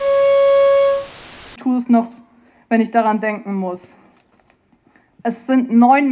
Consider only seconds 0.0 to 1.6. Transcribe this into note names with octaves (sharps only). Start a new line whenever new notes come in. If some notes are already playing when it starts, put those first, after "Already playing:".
Already playing: C#5